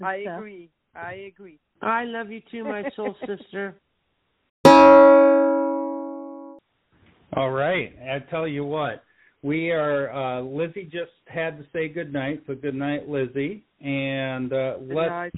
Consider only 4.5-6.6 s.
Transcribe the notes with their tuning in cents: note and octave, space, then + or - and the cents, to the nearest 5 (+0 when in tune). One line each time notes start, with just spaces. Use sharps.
C#4 +0 E4 -35